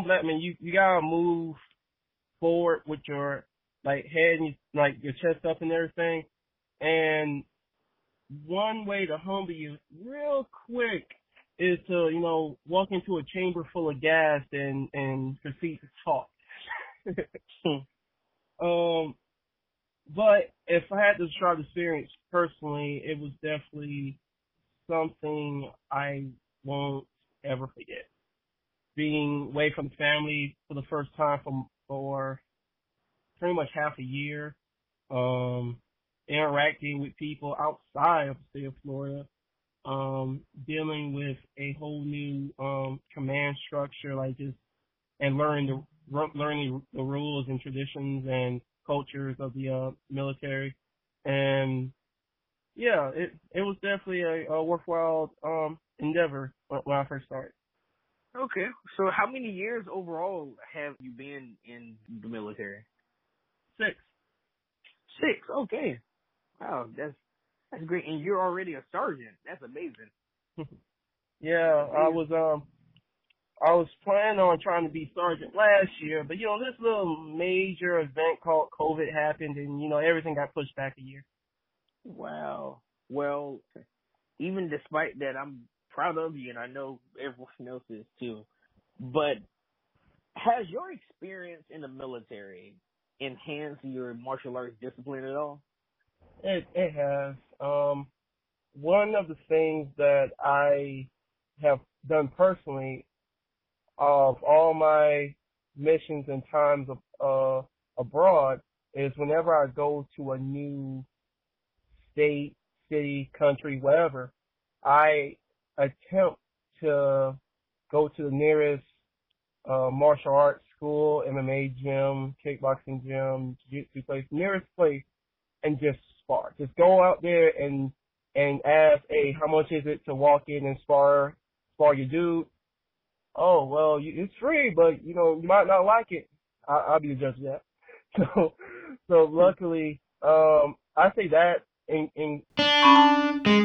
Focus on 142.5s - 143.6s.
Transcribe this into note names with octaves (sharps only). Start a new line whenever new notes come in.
D4
C#4 B5 C#6
A5
G#3